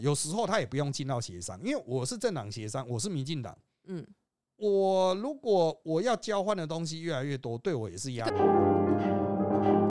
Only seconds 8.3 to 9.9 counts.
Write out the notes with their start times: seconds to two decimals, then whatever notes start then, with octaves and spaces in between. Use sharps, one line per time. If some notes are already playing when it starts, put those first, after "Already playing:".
Already playing: G2 G#4
8.39 F3 G#3 G4
8.55 G2 F4
8.71 F3 G#3
8.86 G#2 F4
9.03 G3
9.19 G#2
9.34 G3
9.40 G#4
9.50 G#2 G4
9.66 F3 G#3 G4